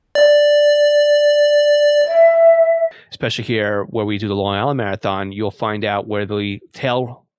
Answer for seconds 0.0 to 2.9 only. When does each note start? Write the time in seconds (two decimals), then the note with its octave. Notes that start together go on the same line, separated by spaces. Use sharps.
0.15 D5
2.07 E5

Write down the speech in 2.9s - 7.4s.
Especially here where we do the Long Island Marathon, you'll find out where the tail